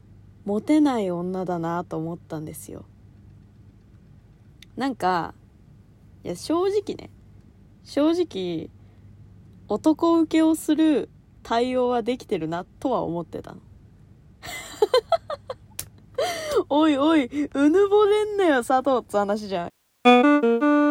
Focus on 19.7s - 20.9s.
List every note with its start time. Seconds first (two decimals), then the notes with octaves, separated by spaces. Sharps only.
20.05 B3
20.23 D4
20.42 A#3
20.61 D4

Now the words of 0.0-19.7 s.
モテない女だなと思ったんですよ。なんか、いや、正直ね、正直、男受けをする対応はできてるなとは思ってたの。おいおい、うぬぼれんなよ、佐藤って話じゃん。